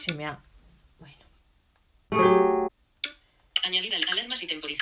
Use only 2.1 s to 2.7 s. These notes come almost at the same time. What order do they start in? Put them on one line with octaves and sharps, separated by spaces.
A3 G#4 F#3 G4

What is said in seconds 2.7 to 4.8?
Añadir al- alarmas y temporiz.